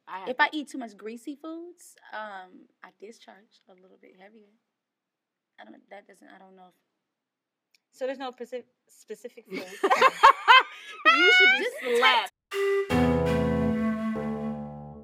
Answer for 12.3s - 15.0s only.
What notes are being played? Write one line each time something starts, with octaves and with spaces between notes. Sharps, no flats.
G4
E2 C3 E3 B3
A3
D2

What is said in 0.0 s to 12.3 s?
I If to- I eat too much greasy foods, um, I discharge a little bit heavier. I don't. That doesn't. I don't know. If, So there's no specific specific food. you should just take, slapped.